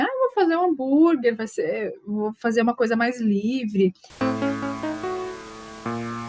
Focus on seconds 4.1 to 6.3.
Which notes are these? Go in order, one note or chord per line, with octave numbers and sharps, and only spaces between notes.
A2 C4
C#4
C#4
D#4
F#4
A#2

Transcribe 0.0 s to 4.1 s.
Ah, vou fazer um hambúrguer, vai ser, vou fazer uma coisa mais livre.